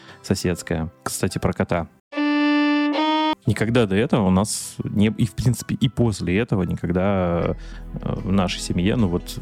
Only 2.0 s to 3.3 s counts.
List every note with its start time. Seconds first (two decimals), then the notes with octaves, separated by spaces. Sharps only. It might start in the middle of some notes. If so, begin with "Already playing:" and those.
2.13 D4
2.93 D#4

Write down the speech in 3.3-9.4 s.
Никогда до этого у нас не... И, в принципе, и после этого никогда э, в нашей семье, ну вот